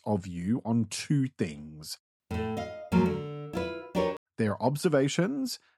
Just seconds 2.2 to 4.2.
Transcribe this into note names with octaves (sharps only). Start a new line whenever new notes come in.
A2 A3
D#5 F5
G#2 F3 F#3 A#3
D3
E4 F4 B4
D4 D#4 G4 A#4 B4 C#5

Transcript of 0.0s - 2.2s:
of you on two things